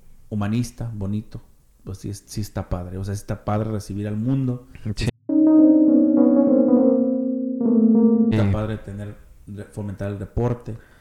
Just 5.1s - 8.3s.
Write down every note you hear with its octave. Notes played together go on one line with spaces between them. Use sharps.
C#4 D#4
D#4
C4 D4
B3 C#4
B3 C#4
C#4
A#3 C4
B3
A#3 C4
A#3
A3 B3
G#3 A#3